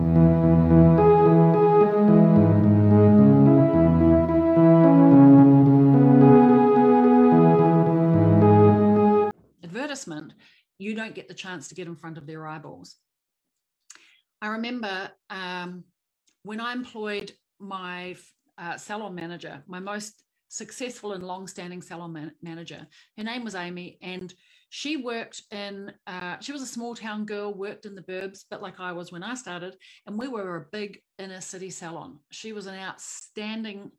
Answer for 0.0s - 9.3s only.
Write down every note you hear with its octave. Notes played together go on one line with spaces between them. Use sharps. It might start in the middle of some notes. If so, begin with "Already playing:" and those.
Already playing: E2
E3
E2
E3
G#4
E3
G#4
G#3
E3
G#2
G#2
G#3
C#3
E4
E2
E4
E4
E3
C#4
C#3
C#3
C#3
B3
G#4
G#4
B3
G#4
E3
E3
E3
G#2
G#4
G#3
G#4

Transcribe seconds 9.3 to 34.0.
advertisement, you don't get the chance to get in front of their eyeballs. I remember um, when I employed my uh, salon manager, my most successful and long-standing salon man- manager. Her name was Amy, and she worked in. Uh, she was a small town girl, worked in the burbs, but like I was when I started, and we were a big inner city salon. She was an outstanding